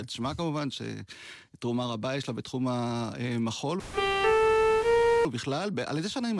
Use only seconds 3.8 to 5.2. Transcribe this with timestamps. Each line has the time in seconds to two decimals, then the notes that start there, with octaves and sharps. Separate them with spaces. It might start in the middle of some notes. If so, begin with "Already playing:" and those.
3.95 G4
4.24 A4
4.84 A#4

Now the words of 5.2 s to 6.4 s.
ובכלל. על איזה שנים